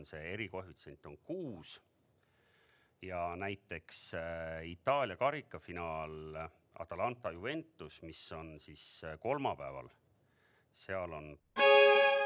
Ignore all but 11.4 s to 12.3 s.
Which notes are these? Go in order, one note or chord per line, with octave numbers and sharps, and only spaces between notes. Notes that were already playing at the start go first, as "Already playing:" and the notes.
G#4 C#5 G#5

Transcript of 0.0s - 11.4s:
see erikoefitsient on kuus. Ja näiteks äh, Itaalia karikafinaal Atalanta Juventus, mis on siis äh, kolmapäeval, seal on,